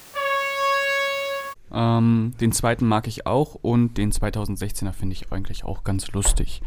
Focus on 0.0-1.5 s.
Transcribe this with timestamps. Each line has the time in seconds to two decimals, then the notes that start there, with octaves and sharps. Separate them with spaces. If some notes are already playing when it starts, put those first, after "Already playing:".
0.15 C#5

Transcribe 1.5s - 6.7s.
Ähm, den zweiten mag ich auch und den 2016er finde ich eigentlich auch ganz lustig.